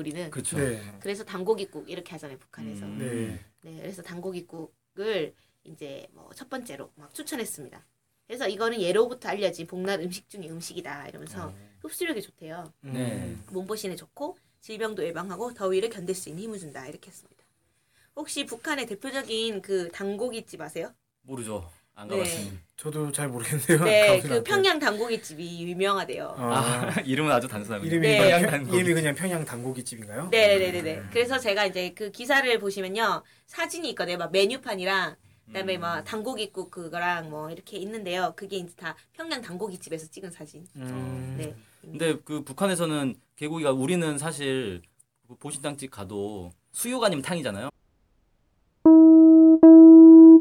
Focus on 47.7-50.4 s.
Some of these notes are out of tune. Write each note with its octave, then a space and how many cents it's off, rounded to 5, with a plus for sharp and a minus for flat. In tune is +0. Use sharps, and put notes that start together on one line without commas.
E4 -45
E4 -25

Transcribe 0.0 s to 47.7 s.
우리는. 그렇죠. 네. 그래서 단고기국 이렇게 하잖아요. 북한에서. 음. 네. 네, 그래서 단고기국을 이제 뭐첫 번째로 막 추천했습니다. 그래서 이거는 예로부터 알려진 복날 음식 중에 음식이다 이러면서 흡수력이 좋대요. 네. 몸보신에 좋고 질병도 예방하고 더위를 견딜 수 있는 힘을 준다 이렇게 했습니다. 혹시 북한의 대표적인 그 단고기집 아세요? 모르죠. 안 네. 가봤으니. 저도 잘 모르겠네요. 네, 그. 평양 단고기집이 유명하대요. 아, 아, 이름은 아주 단순하군요. 이름이, 네. 그냥 평양 평- 단곡. 이름이 그냥 평양 단고기집인가요? 네네네네. 그래서 제가 이제 그 기사를 보시면요. 사진이 있거든요. 막 메뉴판이랑 그다음에 뭐 당고기국 그거랑 뭐 이렇게 있는데요. 그게 이제 다 평양 당고기집에서 찍은 사진. 음. 네. 근데 그 북한에서는 개고기가 우리는 사실 그 보신탕집 가도 수육 아니면 탕이잖아요.